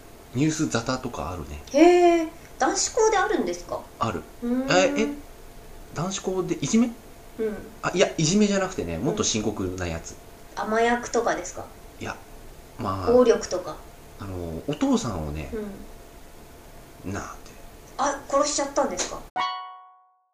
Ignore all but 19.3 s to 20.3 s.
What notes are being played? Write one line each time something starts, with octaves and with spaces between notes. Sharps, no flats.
F#5 A#5 B5 C#6